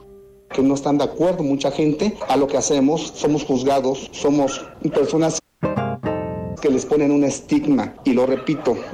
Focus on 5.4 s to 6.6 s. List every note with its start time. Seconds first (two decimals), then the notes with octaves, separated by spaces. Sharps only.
5.63 D#2 G3 D#4 C5
5.76 G2 C3 G#3 A#3 F5
6.03 C2 F2 A#2 D#4 A4 C5